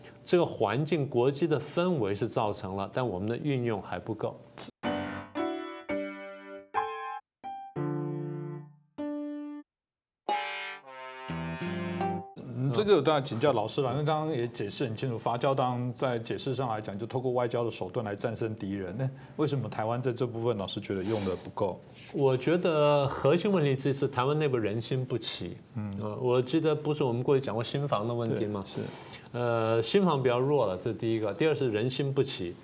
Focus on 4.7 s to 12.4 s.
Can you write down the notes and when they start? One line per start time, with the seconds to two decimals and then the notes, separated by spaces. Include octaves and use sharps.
4.83 F#1 G2 B3 D4 F#7
5.35 D4 E4 F#4
5.89 G3 D4 C#7
6.74 A4 G5 G#5 C6
7.44 G5
7.76 D3 F3
8.98 D4
10.29 D3 G3 G#4
10.84 C3
11.30 E2
11.61 G2 F3
12.01 G4